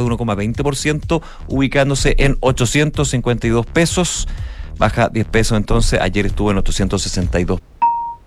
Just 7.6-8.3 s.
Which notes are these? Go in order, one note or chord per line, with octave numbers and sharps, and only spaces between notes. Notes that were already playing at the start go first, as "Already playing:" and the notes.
A#5